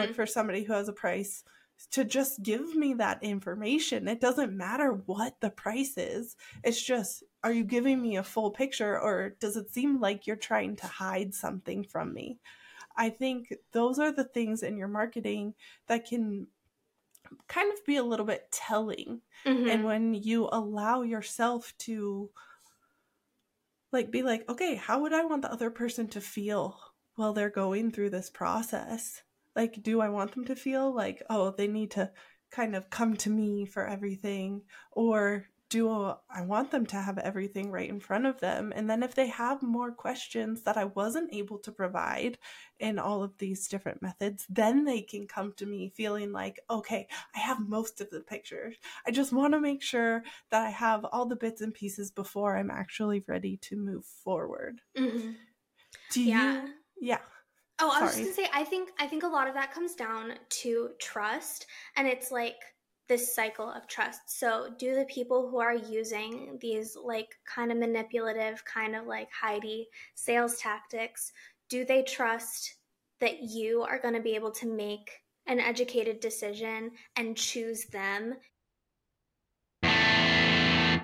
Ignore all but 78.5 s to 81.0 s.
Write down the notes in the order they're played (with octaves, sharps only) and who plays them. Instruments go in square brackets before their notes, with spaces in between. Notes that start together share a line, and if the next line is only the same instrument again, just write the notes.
[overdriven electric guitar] E2 A3